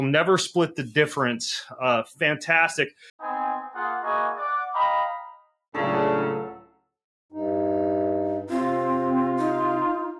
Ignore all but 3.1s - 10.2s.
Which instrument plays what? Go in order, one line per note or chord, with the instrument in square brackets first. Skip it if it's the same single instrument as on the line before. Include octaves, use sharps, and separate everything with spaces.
[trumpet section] B3 C4 D#4 G#5
A#3 F4 G#4 F#5
A#3 E4 F#4 G#4 D#5 G#5
D5 F#5 D6
D#5 F5 G5 A#5 B5
[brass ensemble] C#2 A2 [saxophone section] C#3 [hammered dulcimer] F#3 A4 [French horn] D4
[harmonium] G2 D#4
[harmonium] C3 [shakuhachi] C4 [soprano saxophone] F4
[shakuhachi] D#4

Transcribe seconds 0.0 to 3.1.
Never split the difference. Uh, fantastic.